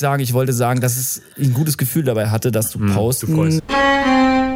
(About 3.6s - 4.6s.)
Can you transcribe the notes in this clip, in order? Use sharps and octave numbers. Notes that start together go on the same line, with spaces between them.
C#4
C4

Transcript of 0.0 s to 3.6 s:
sagen? Ich wollte sagen, dass ich ein gutes Gefühl dabei hatte, das zu posten, mm,